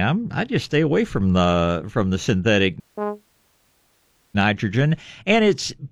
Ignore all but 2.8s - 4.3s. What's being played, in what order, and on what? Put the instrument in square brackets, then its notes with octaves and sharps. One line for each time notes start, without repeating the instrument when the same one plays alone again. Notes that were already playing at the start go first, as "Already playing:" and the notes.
[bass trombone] G#3